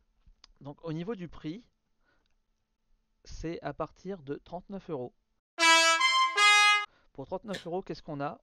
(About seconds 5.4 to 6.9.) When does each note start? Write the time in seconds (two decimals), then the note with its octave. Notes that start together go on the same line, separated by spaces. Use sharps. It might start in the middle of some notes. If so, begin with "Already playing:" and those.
5.59 E4
6.00 C6
6.37 G#4